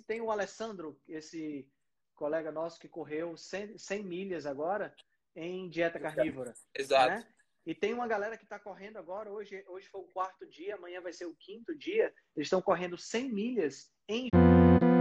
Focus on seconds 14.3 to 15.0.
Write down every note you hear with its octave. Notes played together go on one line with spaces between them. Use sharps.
F2 F3 B3
F3 B3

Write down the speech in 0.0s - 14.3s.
tem o Alessandro, esse colega nosso que correu 100, 100 milhas agora em dieta carnívora. Exato. Né? E tem uma galera que está correndo agora, hoje, hoje foi o quarto dia, amanhã vai ser o quinto dia. Eles estão correndo 100 milhas em